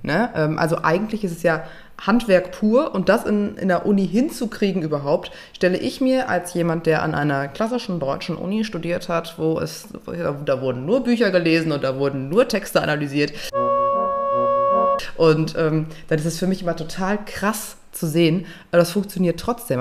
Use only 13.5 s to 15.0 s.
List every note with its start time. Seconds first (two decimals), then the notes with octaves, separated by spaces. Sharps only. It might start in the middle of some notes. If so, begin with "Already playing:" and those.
13.54 B2 C#5
13.93 G3 A#3
14.32 B2
14.70 G3 A#3